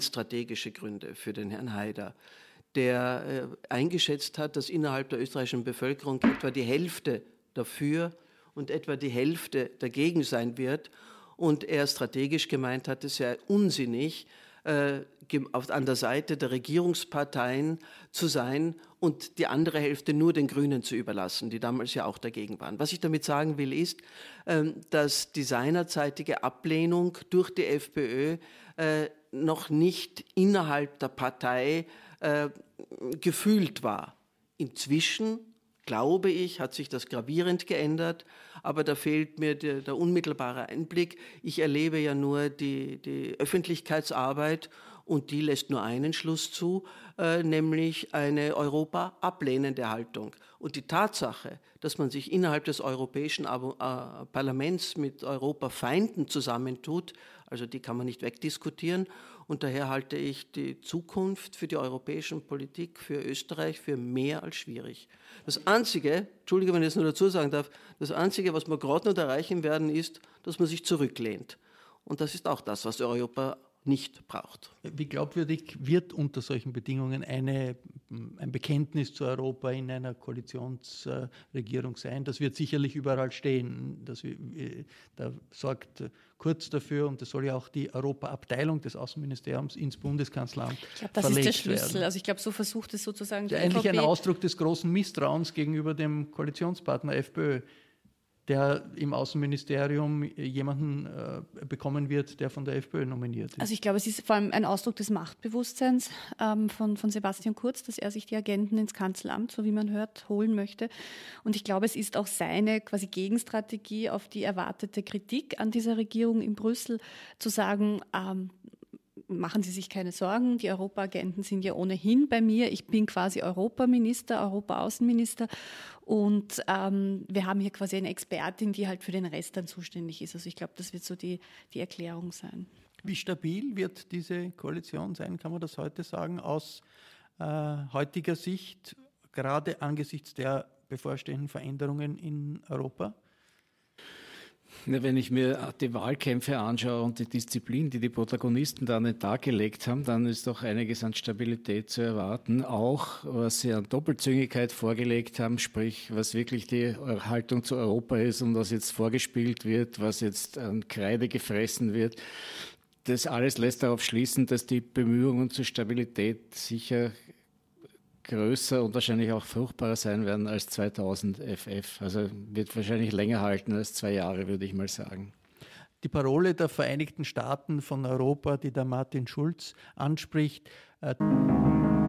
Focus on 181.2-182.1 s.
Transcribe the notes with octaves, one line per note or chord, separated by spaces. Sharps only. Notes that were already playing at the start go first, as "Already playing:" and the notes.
Already playing: D#3 G#3
C3
D2
D#3
G#3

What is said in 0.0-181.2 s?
strategische Gründe für den Herrn Haider der äh, eingeschätzt hat, dass innerhalb der österreichischen Bevölkerung etwa die Hälfte dafür und etwa die Hälfte dagegen sein wird. Und er strategisch gemeint hat, es sei unsinnig, äh, an der Seite der Regierungsparteien zu sein und die andere Hälfte nur den Grünen zu überlassen, die damals ja auch dagegen waren. Was ich damit sagen will, ist, äh, dass die seinerzeitige Ablehnung durch die FPÖ äh, noch nicht innerhalb der Partei äh, gefühlt war. Inzwischen glaube ich, hat sich das gravierend geändert, aber da fehlt mir der, der unmittelbare Einblick. Ich erlebe ja nur die, die Öffentlichkeitsarbeit und die lässt nur einen Schluss zu, äh, nämlich eine Europa ablehnende Haltung. Und die Tatsache, dass man sich innerhalb des Europäischen äh, Parlaments mit Europafeinden zusammentut, also die kann man nicht wegdiskutieren. Und daher halte ich die Zukunft für die europäische Politik, für Österreich, für mehr als schwierig. Das Einzige, Entschuldige, wenn ich es nur dazu sagen darf, das Einzige, was wir gerade noch erreichen werden, ist, dass man sich zurücklehnt. Und das ist auch das, was Europa nicht braucht. Wie glaubwürdig wird unter solchen Bedingungen eine, ein Bekenntnis zu Europa in einer Koalitionsregierung sein? Das wird sicherlich überall stehen. Das, da sorgt Kurz dafür, und das soll ja auch die Europaabteilung des Außenministeriums ins Bundeskanzleramt Ich glaube, das ist der Schlüssel. Werden. Also ich glaube, so versucht es sozusagen die ja, Eigentlich ein Ausdruck des großen Misstrauens gegenüber dem Koalitionspartner FPÖ der im Außenministerium jemanden äh, bekommen wird, der von der FPÖ nominiert ist. Also ich glaube, es ist vor allem ein Ausdruck des Machtbewusstseins ähm, von, von Sebastian Kurz, dass er sich die Agenten ins Kanzleramt, so wie man hört, holen möchte. Und ich glaube, es ist auch seine quasi Gegenstrategie auf die erwartete Kritik an dieser Regierung in Brüssel, zu sagen, ähm, machen Sie sich keine Sorgen, die Europaagenten sind ja ohnehin bei mir. Ich bin quasi Europaminister, Europaaußenminister und ähm, wir haben hier quasi eine Expertin, die halt für den Rest dann zuständig ist. Also ich glaube, das wird so die, die Erklärung sein. Wie stabil wird diese Koalition sein, kann man das heute sagen, aus äh, heutiger Sicht, gerade angesichts der bevorstehenden Veränderungen in Europa? Wenn ich mir die Wahlkämpfe anschaue und die Disziplin, die die Protagonisten da an den Tag gelegt haben, dann ist doch einiges an Stabilität zu erwarten. Auch was sie an Doppelzüngigkeit vorgelegt haben, sprich was wirklich die Haltung zu Europa ist und was jetzt vorgespielt wird, was jetzt an Kreide gefressen wird. Das alles lässt darauf schließen, dass die Bemühungen zur Stabilität sicher größer und wahrscheinlich auch fruchtbarer sein werden als 2000 FF. Also wird wahrscheinlich länger halten als zwei Jahre, würde ich mal sagen. Die Parole der Vereinigten Staaten von Europa, die der Martin Schulz anspricht, äh,